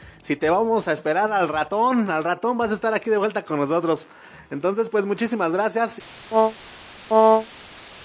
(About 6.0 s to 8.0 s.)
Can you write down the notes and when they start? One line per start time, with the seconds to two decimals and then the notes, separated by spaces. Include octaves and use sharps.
6.33 A3
7.11 A3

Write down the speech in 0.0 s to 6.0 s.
Si te vamos a esperar al ratón, al ratón vas a estar aquí de vuelta con nosotros. Entonces, pues muchísimas gracias.